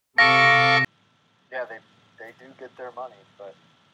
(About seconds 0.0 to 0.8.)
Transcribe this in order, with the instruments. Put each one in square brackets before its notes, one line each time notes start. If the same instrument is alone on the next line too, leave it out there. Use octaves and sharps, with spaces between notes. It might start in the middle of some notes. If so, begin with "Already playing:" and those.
[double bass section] C3 [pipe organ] A4 C#6 D6 [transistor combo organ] F5 [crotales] A#6